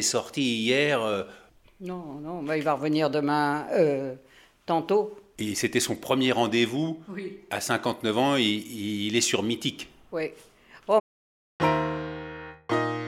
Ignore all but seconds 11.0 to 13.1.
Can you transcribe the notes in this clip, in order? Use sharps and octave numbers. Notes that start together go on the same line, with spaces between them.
D#2 D#3 C5 E5 A#5 D7
A#2 D#4 D#5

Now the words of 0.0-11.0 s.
sorti hier euh? Non, non, il va revenir demain, tantôt. Et c'était son premier rendez-vous Oui. À 59 ans, il, il est sur Mythique. Oui. Oh,